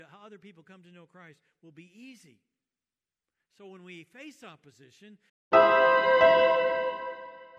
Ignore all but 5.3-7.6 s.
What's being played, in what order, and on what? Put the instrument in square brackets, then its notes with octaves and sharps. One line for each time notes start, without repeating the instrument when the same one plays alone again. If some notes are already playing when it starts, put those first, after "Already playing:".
[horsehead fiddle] C5 B5 [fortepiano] E5 D#6 E6
[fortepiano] E5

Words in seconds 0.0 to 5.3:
to, other people come to know Christ, will be easy? So when we face opposition